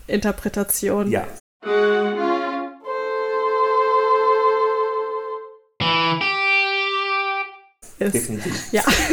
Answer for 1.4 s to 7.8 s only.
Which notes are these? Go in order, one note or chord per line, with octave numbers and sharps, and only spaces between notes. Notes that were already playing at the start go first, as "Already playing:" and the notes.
G#3 F#4 F#5
C#4 F4
A4 C5
E3
G4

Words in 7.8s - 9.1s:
ist. definitiv. Ja,